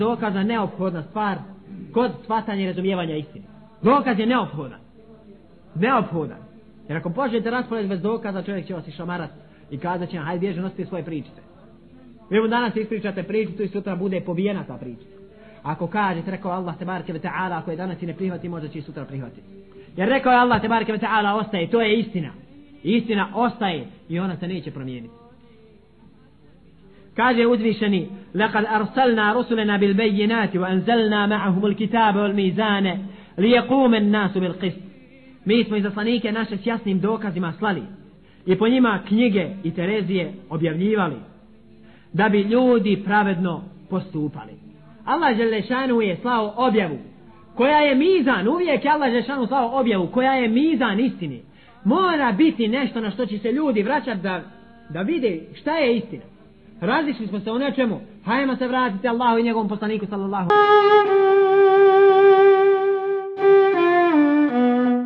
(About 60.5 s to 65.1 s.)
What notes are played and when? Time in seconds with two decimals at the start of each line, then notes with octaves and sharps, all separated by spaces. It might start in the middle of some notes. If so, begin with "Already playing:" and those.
Already playing: G#4
61.09 G4
63.38 G4
63.77 F4
64.14 D4
64.52 B3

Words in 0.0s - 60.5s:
dokaza neophodna stvar kod shvatanja i razumijevanja istine. Dokaz je neophodan. Neophodan. Jer ako požete raspravljati bez dokaza, čovjek će vas i šamarat i kazat će, hajde bježe nosite svoje pričice. Vi mu danas ispričate pričicu i sutra bude pobijena ta pričica. Ako kažete, rekao Allah te barke ve ta'ala, ako je danas i ne prihvati, možda će i sutra prihvatiti. Jer rekao je Allah te barke ve ta'ala, ostaje, to je istina. Istina ostaje i ona se neće promijeniti. Kaže uzvišeni, لقد أرسلنا رسلنا بالبينات وأنزلنا معهم الكتاب والميزان ليقوم الناس بالقسط Mi smo izaslanike naše s jasnim dokazima slali i po njima knjige i Terezije objavljivali da bi ljudi pravedno postupali. Allah Želešanu je slao objavu koja je mizan, uvijek je Allah Želešanu slao objavu koja je mizan istini. Mora biti nešto na što će se ljudi vraćati da, da vide šta je istina. Razišli smo se u nečemu, hajmo se vratiti Allahu i njegovom poslaniku sallallahu